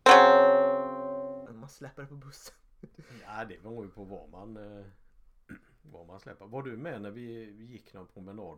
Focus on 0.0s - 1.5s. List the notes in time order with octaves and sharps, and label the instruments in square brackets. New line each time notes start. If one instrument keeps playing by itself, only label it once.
[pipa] C#3 F#3 C4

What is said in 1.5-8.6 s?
en man släpar på bussen. Ja det beror ju på vad man eh, vad man släpper. Var du med när vi, vi gick någon promenad